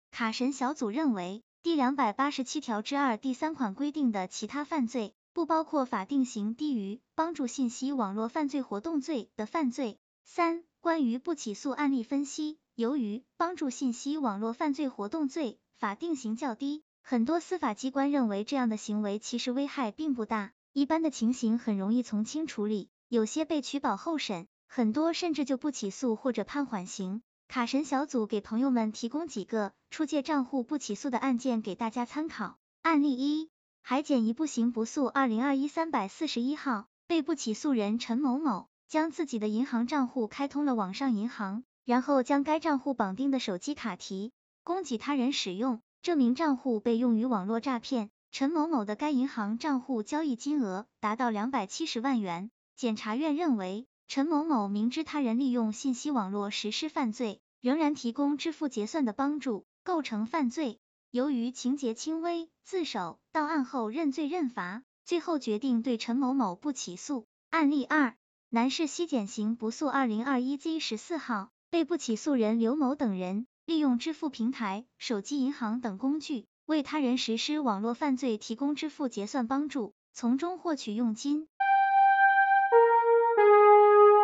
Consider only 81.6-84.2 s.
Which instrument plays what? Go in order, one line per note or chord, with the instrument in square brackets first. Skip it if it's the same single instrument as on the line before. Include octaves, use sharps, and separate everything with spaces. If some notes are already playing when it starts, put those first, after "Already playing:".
Already playing: [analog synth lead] G5
A#4
G#4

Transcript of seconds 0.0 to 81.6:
卡神小组认为，第两百八十七条之二第三款规定的其他犯罪，不包括法定刑低于帮助信息网络犯罪活动罪的犯罪。三、关于不起诉案例分析，由于帮助信息网络犯罪活动罪法定刑较低，很多司法机关认为这样的行为其实危害并不大，一般的情形很容易从轻处理。有些被取保候审，很多甚至就不起诉或者判缓刑。卡神小组给朋友们提供几个出借账户不起诉的案件给大家参考。案例一：海检一部刑不诉二零二一三百四十一号，被不起诉人陈某某将自己的银行账户开通了网上银行，然后将该账户绑定的手机卡提供给他人使用，这名账户被用于网络诈骗。陈某某的该银行账户交易金额达到两百七十万元。检察院认为，陈某某明知他人利用信息网络实施犯罪，仍然提供支付结算的帮助，构成犯罪。由于情节轻微，自首到案后认罪认罚，最后决定对陈某某不起诉。案例二：南市西检刑不诉二零二一 Z 十四号，被不起诉人刘某等人利用支付平台、手机银行等工具，为他人实施网络犯罪提供支付结算帮助，从中获取佣金。